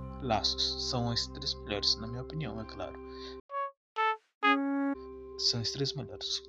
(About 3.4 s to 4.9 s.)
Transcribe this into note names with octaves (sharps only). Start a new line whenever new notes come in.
C#5
A4
C#4 G#4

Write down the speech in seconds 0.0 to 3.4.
Laços são as três melhores, na minha opinião, é claro.